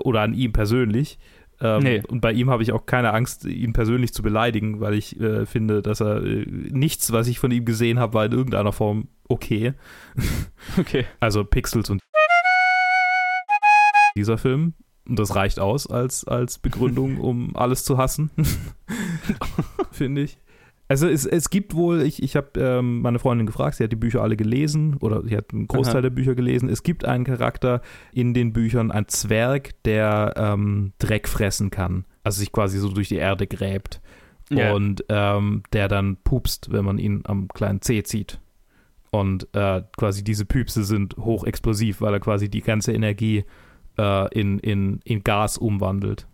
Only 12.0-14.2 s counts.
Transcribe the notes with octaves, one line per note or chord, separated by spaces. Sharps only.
D#5
F5
F#5
G#5
G#5
G#5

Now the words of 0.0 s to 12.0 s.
oder an ihm persönlich. Ähm, Nee. Und bei ihm habe ich auch keine Angst, ihn persönlich zu beleidigen, weil ich äh, finde, dass er äh, nichts, was ich von ihm gesehen habe, war in irgendeiner Form okay. Okay. Also Pixels und